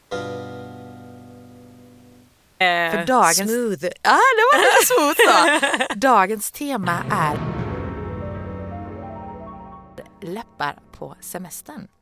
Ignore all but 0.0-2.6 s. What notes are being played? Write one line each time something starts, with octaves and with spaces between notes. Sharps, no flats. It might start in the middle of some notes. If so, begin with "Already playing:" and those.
G2 B2 B3 F4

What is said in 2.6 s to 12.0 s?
För dagens... Smooth. Ja, det var lite smooth då. Dagens tema är läppar på semestern.